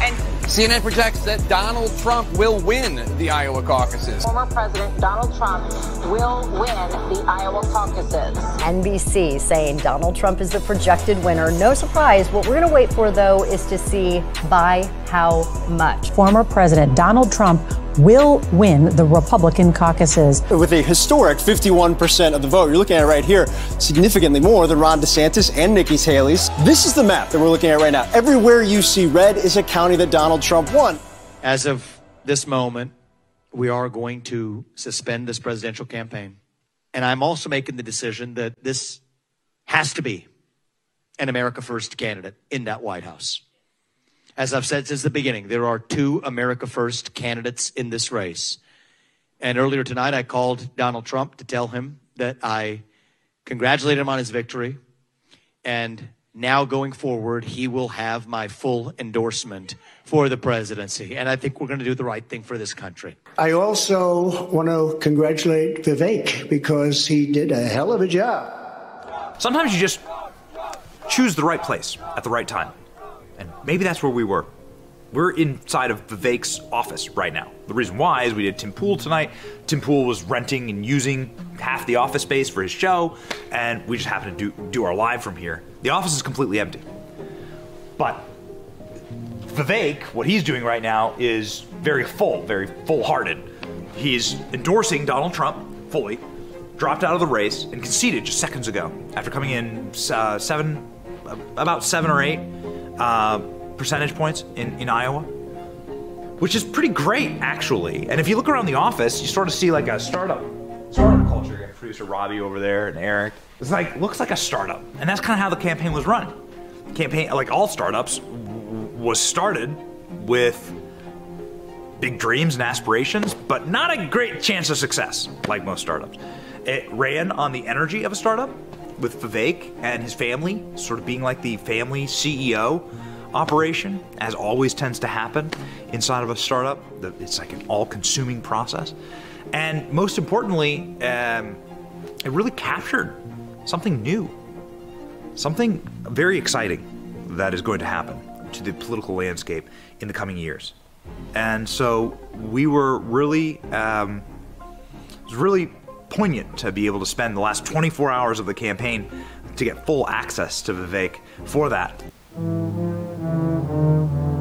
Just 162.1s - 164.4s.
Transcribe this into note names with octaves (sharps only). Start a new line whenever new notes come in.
G#2 E3
F3
F2 C#3 E3
D#3
E2 D3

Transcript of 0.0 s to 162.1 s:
And CNN projects that Donald Trump will win the Iowa caucuses. Former President Donald Trump will win the Iowa caucuses. NBC saying Donald Trump is the projected winner. No surprise. What we're going to wait for, though, is to see by how much. Former President Donald Trump will win the Republican caucuses. With a historic 51% of the vote, you're looking at it right here, significantly more than Ron DeSantis and Nikki Haley's. This is the map that we're looking at right now. Everywhere you see red is a county that Donald Trump won. As of this moment, we are going to suspend this presidential campaign. And I'm also making the decision that this has to be an America First candidate in that White House. As I've said since the beginning, there are two America First candidates in this race. And earlier tonight, I called Donald Trump to tell him that I congratulated him on his victory. And now going forward, he will have my full endorsement for the presidency. And I think we're going to do the right thing for this country. I also want to congratulate Vivek because he did a hell of a job. Sometimes you just choose the right place at the right time. And maybe that's where we were. We're inside of Vivek's office right now. The reason why is we did Tim Pool tonight. Tim Pool was renting and using half the office space for his show, and we just happened to do, do our live from here. The office is completely empty. But Vivek, what he's doing right now is very full, very full hearted. He's endorsing Donald Trump fully, dropped out of the race, and conceded just seconds ago after coming in uh, seven, about seven or eight uh, percentage points in, in Iowa, which is pretty great, actually. And if you look around the office, you sort of see like a startup startup culture. You got producer Robbie over there and Eric. It's like looks like a startup, and that's kind of how the campaign was run. Campaign, like all startups, was started with big dreams and aspirations, but not a great chance of success, like most startups. It ran on the energy of a startup, with Vivek and his family sort of being like the family CEO operation, as always tends to happen inside of a startup. It's like an all consuming process. And most importantly, um, it really captured something new, something very exciting that is going to happen to the political landscape in the coming years. And so we were really, um, it was really poignant to be able to spend the last 24 hours of the campaign to get full access to Vivek for that